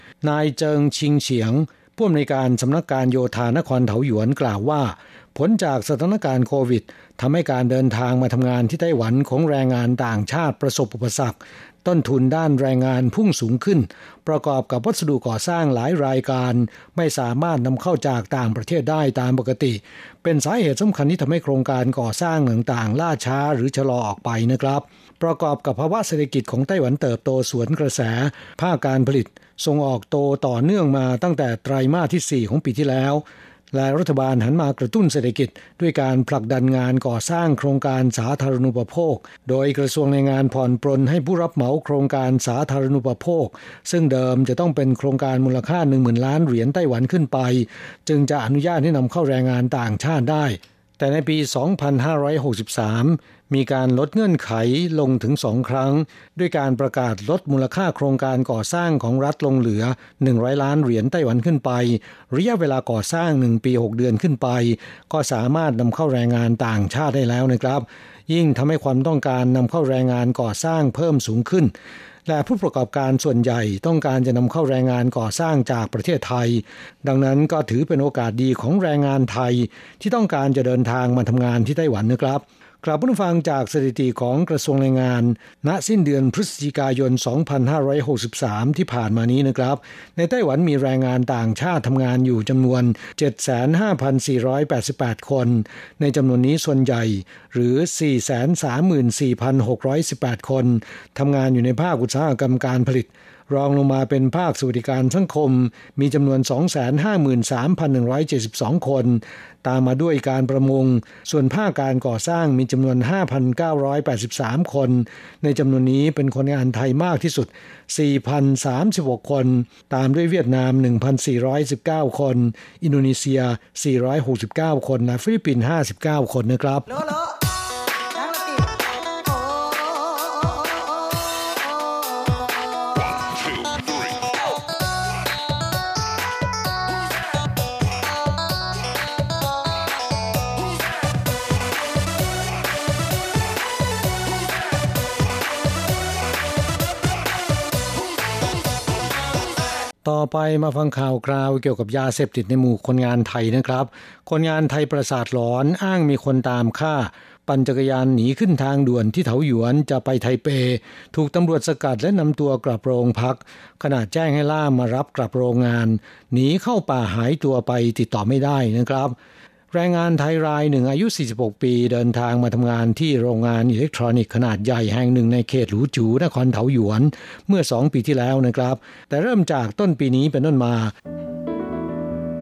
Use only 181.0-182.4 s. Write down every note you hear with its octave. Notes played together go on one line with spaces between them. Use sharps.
E2 D4
E2
A3 E4
F#4
E2 E4
E2 D4
E2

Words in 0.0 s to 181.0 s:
นายเจิงชิงเฉียงผู้อำนวยการสำนักการโยธานครเถาหยวนกล่าวว่าผลจากสถานการณ์โควิดทำให้การเดินทางมาทำงานที่ไต้หวันของแรงงานต่างชาติประสบอุปสรรคต้นทุนด้านแรงงานพุ่งสูงขึ้นประกอบกับวัสดุก่อสร้างหลายรายการไม่สามารถนำเข้าจากต่างประเทศได้ตามปกติเป็นสาเหตุสำคัญที่ทำให้โครงการก่อสร้างต่างๆล่าช้าหรือชะลอออกไปนะครับประกอบกับภาวะเศรษฐกิจของไต้หวันเติบโตสวนกระแสภาคการผลิตส่งออกโต ต่อเนื่องมาตั้งแต่ไตรมาสที่ 4 ของปีที่แล้ว และรัฐบาลหันมากระตุ้นเศรษฐกิจด้วยการผลักดันงานก่อสร้างโครงการสาธารณูปโภคโดยกระทรวงแรงงานผ่อนปรนให้ผู้รับเหมาโครงการสาธารณูปโภค ซึ่งเดิมจะต้องเป็นโครงการมูลค่า 1 0,000 ล้านเหรียญไต้หวันขึ้นไป จึงจะอนุญาตให้นำเข้าแรงงานต่างชาติได้แต่ในปี 2563 มีการลดเงื่อนไข ลงถึงสองครั้งด้วยการประกาศลดมูลค่าโครงการก่อสร้างของรัฐลงเหลือ 100 ล้านเหรียญไต้หวันขึ้นไป ระยะเวลาก่อสร้าง 1 ปี 6 เดือนขึ้นไป ก็สามารถนำเข้าแรงงานต่างชาติได้แล้วนะครับยิ่งทำให้ความต้องการนำเข้าแรงงานก่อสร้างเพิ่มสูงขึ้นและผู้ประกอบการส่วนใหญ่ต้องการจะนำเข้าแรงงานก่อสร้างจากประเทศไทยดังนั้นก็ถือเป็นโอกาสดีของแรงงานไทยที่ต้องการจะเดินทางมาทำงานที่ไต้หวันนะครับกลับผู้ฟังจากสถิติของกระทรวงแรงงานณสิ้นเดือนพฤศจิกายน 2563 ที่ผ่านมานี้นะครับ ในไต้หวันมีแรงงานต่างชาติทำงานอยู่จำนวน 75,488 คน ในจำนวนนี้ส่วนใหญ่หรือ 434,618 คน ทำงานอยู่ในภาคอุตสาหกรรมการผลิตรองลงมาเป็นภาคสวัสดิการสังคมมีจำนวน 253,172 คน ตามมาด้วยการประมงส่วนภาคการก่อสร้างมีจำนวน 5,983 คน ในจำนวนนี้เป็นคนงานไทยมากที่สุด 4,036 คน ตามด้วยเวียดนาม 1,419 คน อินโดนีเซีย 469 คนและฟิลิปปินส์ 59 คนนะครับ ต่อไปมาฟังข่าวคราวเกี่ยวกับยาเสพติดในหมู่คนงานไทยนะครับคนงานไทยประสาทหลอนอ้างมีคนตามฆ่าปั่นจักรยานหนีขึ้นทางด่วนที่เถาหยวนจะไปไทเปถูกตำรวจสกัดและนำตัวกลับโรงพักขณะแจ้งให้ล่ามมารับกลับโรงงานหนีเข้าป่าหายตัวไปติดต่อไม่ได้นะครับ แรงงานไทยรายหนึ่งอายุ 46 ปี เดินทางมาทำงานที่โรงงานอิเล็กทรอนิกส์ขนาดใหญ่แห่งหนึ่งในเขตหลูจูนครเถาหยวน เมื่อสองปีที่แล้วนะครับแต่เริ่มจากต้นปีนี้เป็นต้นมา